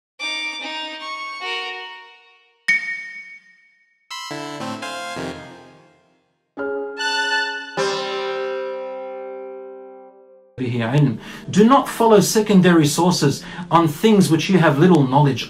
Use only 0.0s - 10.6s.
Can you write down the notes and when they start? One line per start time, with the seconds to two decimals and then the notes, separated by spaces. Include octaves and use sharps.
0.19 D#4 D6
0.60 D#4
1.01 C#6
1.41 F#4 A#4
2.68 A#6 C#7
4.11 B5 C6 E6
4.31 D3 E4
4.60 A2 A3 C4
4.82 C5 F5 G#5
5.16 F2 C3 D#3
6.57 C#4 G#4 F6
6.99 A5 F#6
7.77 G3 C4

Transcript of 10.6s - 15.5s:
بِهِ عِلْمٍ Do not follow secondary sources on things which you have little knowledge